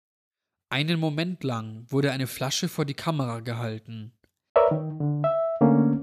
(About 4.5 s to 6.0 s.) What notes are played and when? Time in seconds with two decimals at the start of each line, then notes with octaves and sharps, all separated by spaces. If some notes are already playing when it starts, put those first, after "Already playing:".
4.56 A#4 B4 C#5 D5 E5
4.71 D#3
5.00 D3
5.24 E5
5.61 D3 A3 A#3 C#4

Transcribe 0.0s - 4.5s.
Einen Moment lang wurde eine Flasche vor die Kamera gehalten.